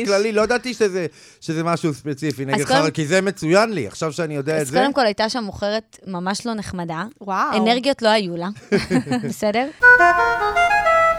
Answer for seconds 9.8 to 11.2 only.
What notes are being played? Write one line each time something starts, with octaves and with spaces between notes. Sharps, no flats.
B4
F4
A#4
G#4
F5
G#5
E5